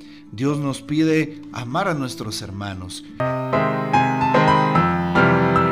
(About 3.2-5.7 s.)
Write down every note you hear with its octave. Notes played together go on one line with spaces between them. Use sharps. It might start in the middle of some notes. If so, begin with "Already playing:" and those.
Already playing: C3 D#5
D#3 G#3 C4 E5
C3 G#5
A5
D#3 G#3 C4
B5
F2 E6
C3 E3 G3 F6
E6